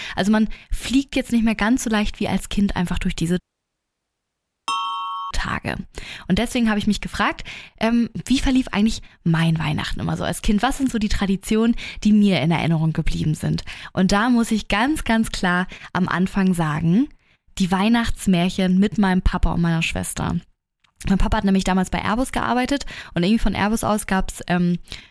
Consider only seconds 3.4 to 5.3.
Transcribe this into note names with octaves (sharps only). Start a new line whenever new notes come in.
A#5 C#6 E6 G7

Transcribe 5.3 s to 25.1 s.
Tage. Und deswegen habe ich mich gefragt, ähm, wie verlief eigentlich mein Weihnachten immer so als Kind? Was sind so die Traditionen, die mir in Erinnerung geblieben sind? Und da muss ich ganz, ganz klar am Anfang sagen, die Weihnachtsmärchen mit meinem Papa und meiner Schwester. Mein Papa hat nämlich damals bei Airbus gearbeitet und irgendwie von Airbus aus gab's ähm,